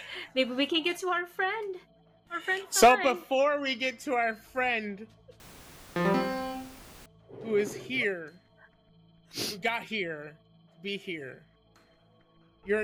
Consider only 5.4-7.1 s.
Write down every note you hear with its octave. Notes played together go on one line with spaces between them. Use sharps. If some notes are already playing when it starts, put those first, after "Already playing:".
F3
G3
C4